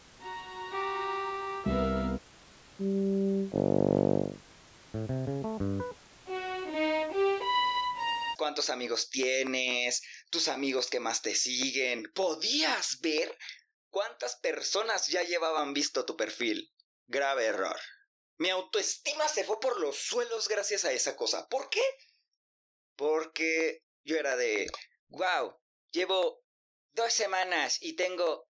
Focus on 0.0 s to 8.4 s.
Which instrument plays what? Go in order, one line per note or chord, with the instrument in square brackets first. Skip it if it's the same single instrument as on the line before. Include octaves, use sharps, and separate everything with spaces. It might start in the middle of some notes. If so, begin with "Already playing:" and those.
[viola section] F#4 A#5
[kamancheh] G4
[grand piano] C2 [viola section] B3 A#4 F5 [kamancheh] E5
[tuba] G3
G1
[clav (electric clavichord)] A2
C3
C#3
A3
G2
B4
[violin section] F#4
D#4
G4
B5
A#5